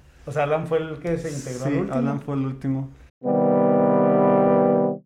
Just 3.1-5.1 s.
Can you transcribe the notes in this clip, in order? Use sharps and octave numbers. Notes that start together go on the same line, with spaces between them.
C3 D#3 G3 B3